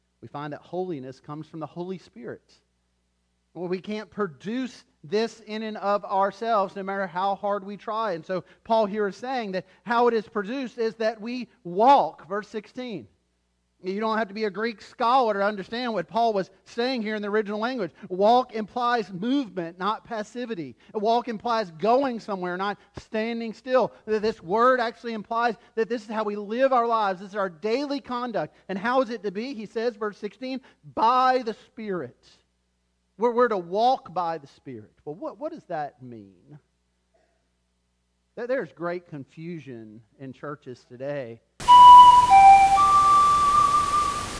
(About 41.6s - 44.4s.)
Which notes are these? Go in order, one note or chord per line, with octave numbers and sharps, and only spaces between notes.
B5
G5
D6